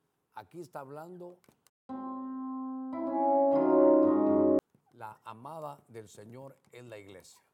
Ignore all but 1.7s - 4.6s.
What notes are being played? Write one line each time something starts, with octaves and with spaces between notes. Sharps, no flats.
C4
E4
C#4
D#3 F#3 D#4 F4
G#2 D#5 C#6
F#2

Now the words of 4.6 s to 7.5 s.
la amada del Señor en la iglesia.